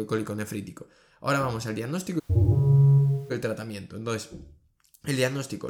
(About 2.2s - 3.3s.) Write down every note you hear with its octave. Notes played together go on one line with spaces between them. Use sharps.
F#2
A#2
G2
A#2
C#3